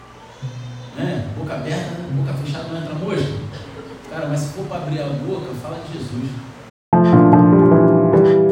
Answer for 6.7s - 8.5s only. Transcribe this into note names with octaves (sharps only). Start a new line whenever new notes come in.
F3 A3
A#2 D3
D3 F3
G3
F3
E3 G3
E3 G3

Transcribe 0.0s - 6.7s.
Né? Boca aberta, né? boca fechada não entra mosca. Cara, mas se for para abrir a boca, fala de Jesus.